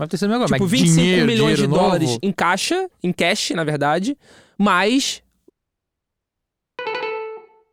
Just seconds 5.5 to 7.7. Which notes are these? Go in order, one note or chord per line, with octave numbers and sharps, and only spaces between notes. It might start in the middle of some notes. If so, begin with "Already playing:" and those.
B4
A4
B4
A4